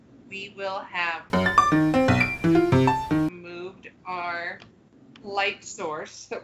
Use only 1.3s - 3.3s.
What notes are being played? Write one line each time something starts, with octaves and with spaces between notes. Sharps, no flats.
F#2
A6
D6
D#3
C4
B1
D7
E3
F4
C3
A5
D#3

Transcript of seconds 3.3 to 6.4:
moved our light source that